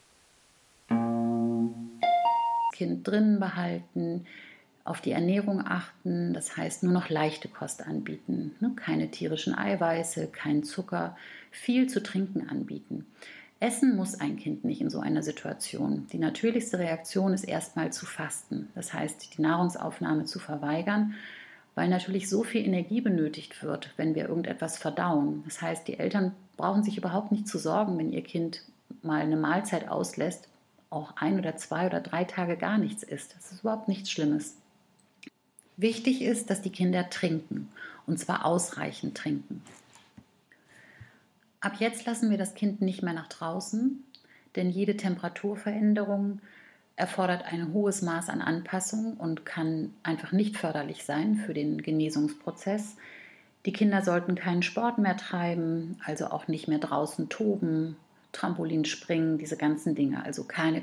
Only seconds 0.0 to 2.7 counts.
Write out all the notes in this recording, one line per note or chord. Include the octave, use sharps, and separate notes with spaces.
A#2
F5
A#5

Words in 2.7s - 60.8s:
Kind drinnen behalten, auf die Ernährung achten, das heißt nur noch leichte Kost anbieten, ne? keine tierischen Eiweiße, kein Zucker, viel zu trinken anbieten. Essen muss ein Kind nicht in so einer Situation. Die natürlichste Reaktion ist erstmal zu fasten, das heißt die Nahrungsaufnahme zu verweigern, weil natürlich so viel Energie benötigt wird, wenn wir irgendetwas verdauen. Das heißt, die Eltern brauchen sich überhaupt nicht zu sorgen, wenn ihr Kind mal eine Mahlzeit auslässt, auch ein oder zwei oder drei Tage gar nichts isst. Das ist überhaupt nichts Schlimmes. Wichtig ist, dass die Kinder trinken und zwar ausreichend trinken. Ab jetzt lassen wir das Kind nicht mehr nach draußen, denn jede Temperaturveränderung erfordert ein hohes Maß an Anpassung und kann einfach nicht förderlich sein für den Genesungsprozess. Die Kinder sollten keinen Sport mehr treiben, also auch nicht mehr draußen toben, Trampolin springen, diese ganzen Dinge, also keine